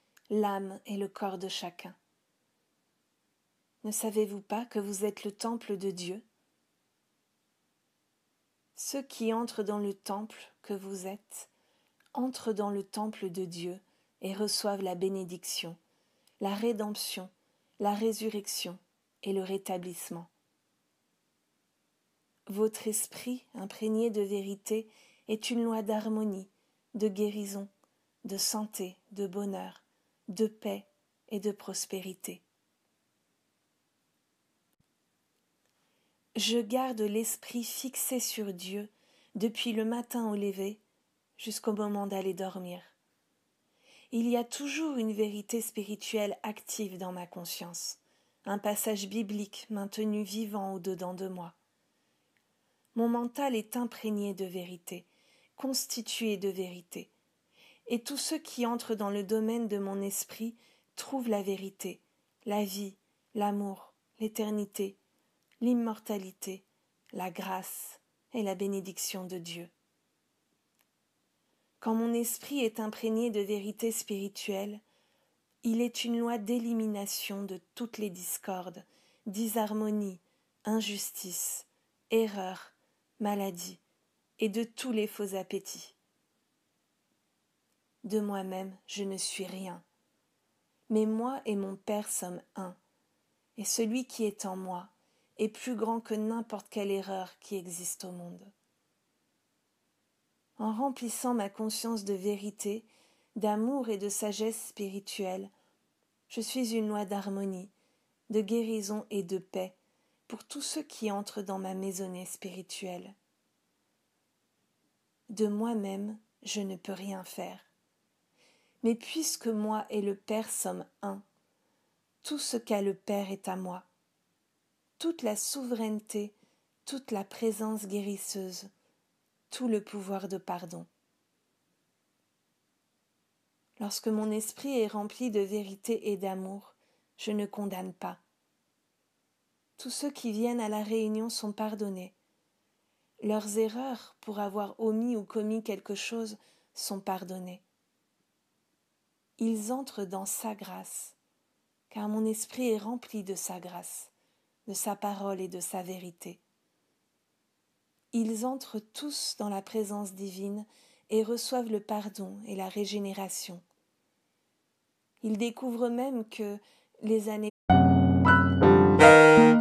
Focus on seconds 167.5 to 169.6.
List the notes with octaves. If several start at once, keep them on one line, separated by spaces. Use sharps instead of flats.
F#2 C3 F#5
B5 E6 F#6
D3 F3 G3
D#3 A#4 B4 D#5 F5
A#3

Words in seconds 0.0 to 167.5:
l'âme et le corps de chacun. Ne savez-vous pas que vous êtes le temple de Dieu? Ceux qui entrent dans le temple que vous êtes entrent dans le temple de Dieu et reçoivent la bénédiction, la rédemption, la résurrection et le rétablissement. Votre esprit, imprégné de vérité, est une loi d'harmonie, de guérison, de santé, de bonheur, de paix et de prospérité. Je garde l'esprit fixé sur Dieu depuis le matin au lever jusqu'au moment d'aller dormir. Il y a toujours une vérité spirituelle active dans ma conscience, un passage biblique maintenu vivant au-dedans de moi. Mon mental est imprégné de vérité, constitué de vérité. Et tous ceux qui entrent dans le domaine de mon esprit trouvent la vérité, la vie, l'amour, l'éternité, l'immortalité, la grâce et la bénédiction de Dieu. Quand mon esprit est imprégné de vérité spirituelle, il est une loi d'élimination de toutes les discordes, disharmonies, injustices, erreur, maladie et de tous les faux appétits. De moi-même, je ne suis rien. Mais moi et mon Père sommes un, et celui qui est en moi est plus grand que n'importe quelle erreur qui existe au monde. En remplissant ma conscience de vérité, d'amour et de sagesse spirituelle, je suis une loi d'harmonie, de guérison et de paix pour tous ceux qui entrent dans ma maisonnée spirituelle. De moi-même, je ne peux rien faire. Mais puisque moi et le Père sommes un, tout ce qu'a le Père est à moi. Toute la souveraineté, toute la présence guérisseuse, tout le pouvoir de pardon. Lorsque mon esprit est rempli de vérité et d'amour, je ne condamne pas. Tous ceux qui viennent à la réunion sont pardonnés. Leurs erreurs pour avoir omis ou commis quelque chose sont pardonnées. Ils entrent dans sa grâce, car mon esprit est rempli de sa grâce, de sa parole et de sa vérité. Ils entrent tous dans la présence divine et reçoivent le pardon et la régénération. Ils découvrent même que les années